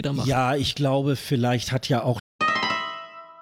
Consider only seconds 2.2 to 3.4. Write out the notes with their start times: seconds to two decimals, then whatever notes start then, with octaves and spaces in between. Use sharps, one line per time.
2.41 D#5
2.48 E5
2.55 C6
2.63 B5
2.70 E5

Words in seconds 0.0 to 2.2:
da macht. Ja, ich glaube, vielleicht hat ja auch